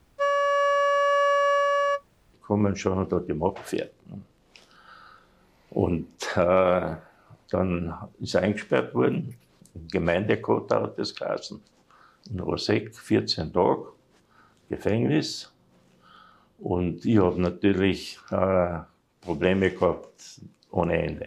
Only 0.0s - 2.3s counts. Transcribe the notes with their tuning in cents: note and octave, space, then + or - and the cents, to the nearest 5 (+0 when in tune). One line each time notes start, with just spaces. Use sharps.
C#5 +40